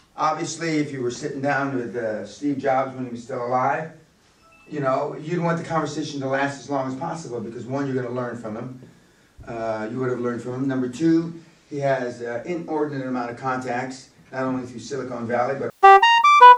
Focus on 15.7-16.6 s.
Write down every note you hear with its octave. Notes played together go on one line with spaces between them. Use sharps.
G4
A#5
D6
B4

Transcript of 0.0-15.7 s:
obviously, if you were sitting down with uh, Steve Jobs when he was still alive, you know, you'd want the conversation to last as long as possible because one, you're going to learn from him. Uh, you would have learned from him. Number two, he has an inordinate amount of contacts, not only through Silicon Valley but